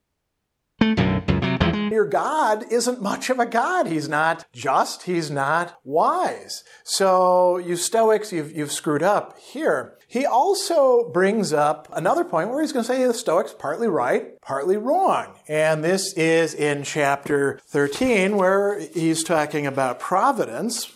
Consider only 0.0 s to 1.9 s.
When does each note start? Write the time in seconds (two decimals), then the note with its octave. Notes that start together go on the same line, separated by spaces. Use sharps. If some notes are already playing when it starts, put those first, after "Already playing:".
0.81 A3
0.97 B1 F#2 A2 D3
1.28 C#2 F#2
1.42 C3 F#3
1.60 E2 E3 F3 G#3
1.73 G#3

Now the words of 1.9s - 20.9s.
your God isn't much of a God. He's not just. He's not wise. So you Stoics, you've, you've screwed up here. He also brings up another point where he's going to say the Stoics partly right, partly wrong. And this is in chapter 13 where he's talking about providence.